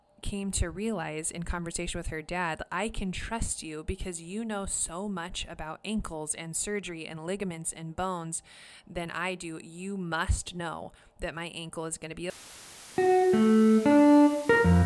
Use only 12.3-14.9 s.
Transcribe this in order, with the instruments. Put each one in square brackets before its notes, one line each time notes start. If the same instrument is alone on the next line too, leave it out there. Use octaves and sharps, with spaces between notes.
[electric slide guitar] F#4
A3
D4
A#4
F2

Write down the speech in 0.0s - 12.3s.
came to realize in conversation with her dad, I can trust you because you know so much about ankles and surgery and ligaments and bones than I do. You must know that my ankle is going to be